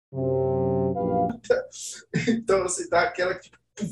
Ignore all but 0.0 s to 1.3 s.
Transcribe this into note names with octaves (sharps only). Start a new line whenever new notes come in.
F#2 C3
A#1 F#2 G4 B4 F5